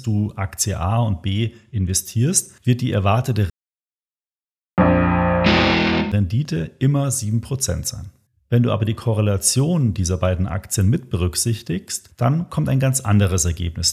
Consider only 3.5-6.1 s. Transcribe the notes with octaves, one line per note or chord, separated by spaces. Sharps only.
A#1 F2
G#3 E4 F#4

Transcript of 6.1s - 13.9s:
Rendite immer 7% sein. Wenn du aber die Korrelation dieser beiden Aktien mit berücksichtigst, dann kommt ein ganz anderes Ergebnis